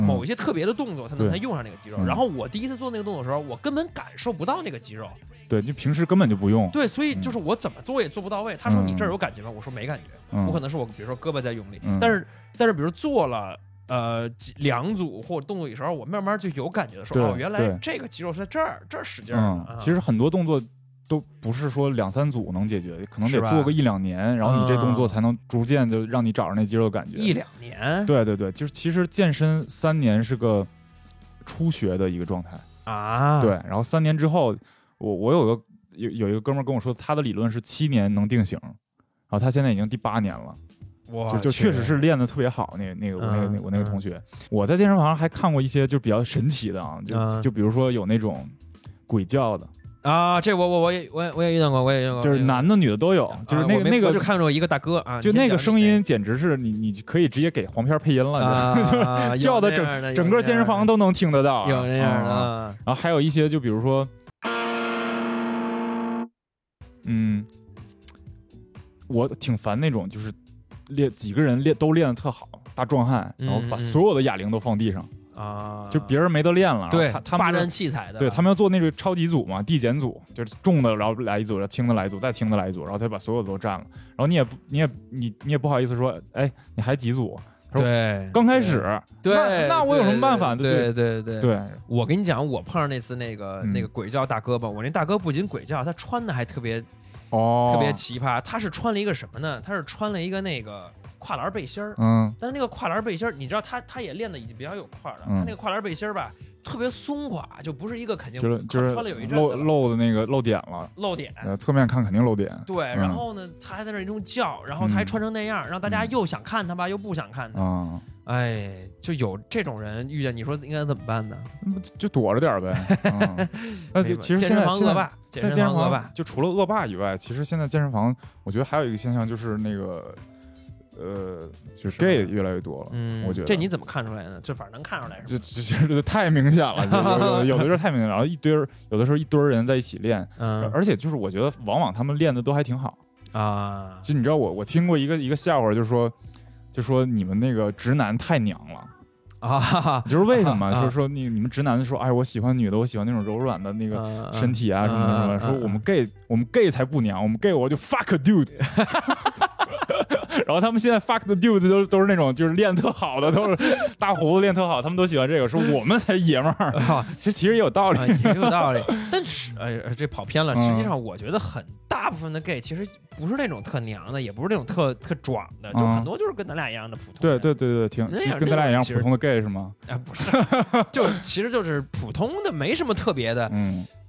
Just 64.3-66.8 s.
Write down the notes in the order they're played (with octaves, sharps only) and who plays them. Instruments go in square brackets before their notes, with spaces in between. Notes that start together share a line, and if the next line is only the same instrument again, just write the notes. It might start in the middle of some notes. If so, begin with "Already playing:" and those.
[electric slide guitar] A3 A#3 F4 A#4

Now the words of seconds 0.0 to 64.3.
某一些特别的动作，才能才用上那个肌肉。嗯。然后我第一次做那个动作的时候，我根本感受不到那个肌肉，对，就平时根本就不用。对，所以嗯。就是我怎么做也做不到位。他说嗯。你这儿有感觉吗？我说没感觉，嗯，我可能是我比如说胳膊在用力，嗯。但是但是比如做了。呃，几两组或者动作的时候，我慢慢就有感觉的时候哦，原来这个肌肉是在这儿，这儿使劲儿嗯其实很多动作都不是说两三组能解决，可能得做个一两年，然后你这动作嗯才能逐渐就让你找着那肌肉的感觉。一两年，对对对，就是其实健身三年是个初学的一个状态。啊，对，然后三年之后，我我有个有有一个哥们儿跟我说，他的理论是七年能定型，然后他现在已经第八年了，我就就确实是练的特别好。那个那个我那个嗯我那个同学，我在健身房还看过一些就比较神奇的啊，就嗯。就比如说有那种鬼叫的，啊，这我我我也我也我也遇到过，我也遇到过，就是男的女的都有过，就是那个那个就看着一个大哥啊，就那个声音，简直是你你可以直接给黄片配音了， 就是叫的整整个健身房都能听得到啊，有那样的然后还有一些，就比如说，